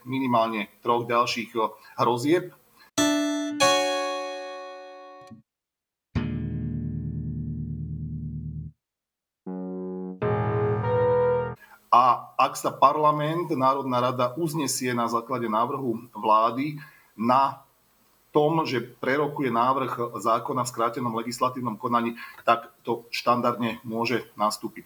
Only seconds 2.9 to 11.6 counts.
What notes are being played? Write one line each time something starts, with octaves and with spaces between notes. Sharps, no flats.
D4 E5 A5
F#4 C#5 G#5
D#2 A#2 D3 G#3
F#2
E1 A2 G#3
A#4 B4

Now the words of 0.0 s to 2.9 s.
minimálne troch ďalších hrozieb,